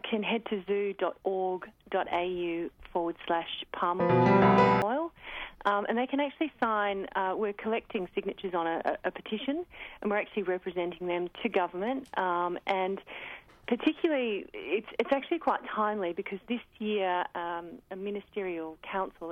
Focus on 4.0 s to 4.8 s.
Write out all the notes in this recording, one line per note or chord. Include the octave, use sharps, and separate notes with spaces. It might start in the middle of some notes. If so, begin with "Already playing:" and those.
Already playing: F3 B4
B2
G3
C2
B4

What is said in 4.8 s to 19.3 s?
oil. Um, and they can actually sign, uh, we're collecting signatures on a, a, petition and we're actually representing them to government. Um, and particularly, it's, it's actually quite timely because this year um, a ministerial council,